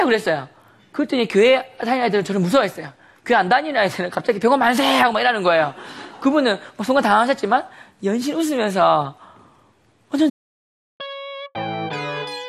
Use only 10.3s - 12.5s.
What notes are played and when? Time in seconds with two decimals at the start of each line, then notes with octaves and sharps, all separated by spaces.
11.00 C#5
11.56 A2 E3 G5
11.91 D3 G#4 B4
12.27 G#5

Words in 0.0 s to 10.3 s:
그랬어요. 그랬더니 교회 다니는 아이들은 저를 무서워했어요. 교회 안 다니는 아이들은 갑자기 병원 만세! 하고 막 이러는 거예요. 그분은 뭐 순간 당황하셨지만 연신 웃으면서 완전